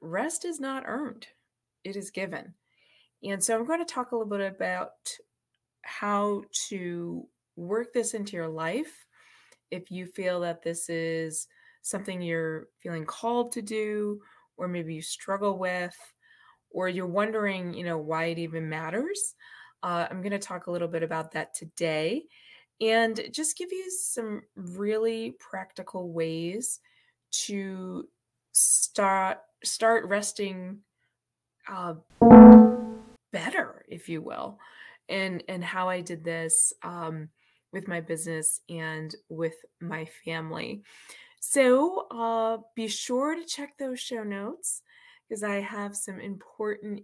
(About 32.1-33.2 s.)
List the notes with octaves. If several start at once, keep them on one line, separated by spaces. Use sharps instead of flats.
A#3
A3 B3